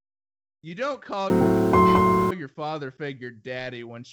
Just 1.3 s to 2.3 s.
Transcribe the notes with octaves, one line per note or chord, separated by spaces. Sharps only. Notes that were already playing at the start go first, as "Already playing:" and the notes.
Already playing: A2 F#3 C4
A2
F#3 C6
C6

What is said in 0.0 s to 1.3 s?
You don't call